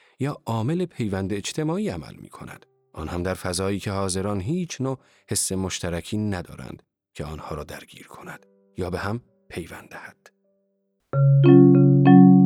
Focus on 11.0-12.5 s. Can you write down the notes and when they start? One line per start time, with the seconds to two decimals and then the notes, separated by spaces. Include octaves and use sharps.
11.13 C#3
11.44 F#3 C#4 F4
11.75 C#3
12.06 F#3 C#4 F4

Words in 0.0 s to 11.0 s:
یا عامل پیوند اجتماعی عمل می کند. آن هم در فضایی که حاضران هیچ نوع حس مشترکی ندارند که آنها را درگیر کند یا به هم پیوند دهد.